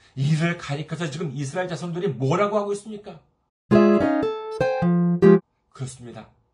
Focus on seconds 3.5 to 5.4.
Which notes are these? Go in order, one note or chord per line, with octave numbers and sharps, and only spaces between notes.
G#3 F4 G#4 C5 D5 E5
C#4 D#4 D5 D#5 F5
A4
C5 G5 G#5
F3
F3 G#3 F4 G4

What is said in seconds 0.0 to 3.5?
이를 가리켜서 지금 이스라엘 자손들이 뭐라고 하고 있습니까?